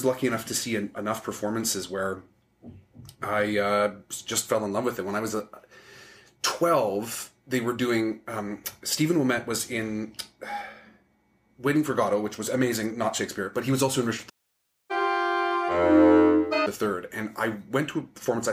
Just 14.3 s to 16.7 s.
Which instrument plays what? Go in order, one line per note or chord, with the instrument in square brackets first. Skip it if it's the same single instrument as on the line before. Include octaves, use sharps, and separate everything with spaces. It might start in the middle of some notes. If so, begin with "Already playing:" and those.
[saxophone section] F4 G4
F2
[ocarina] D#4
[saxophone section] D4 D#5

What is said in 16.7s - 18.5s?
III. And I went to a performance I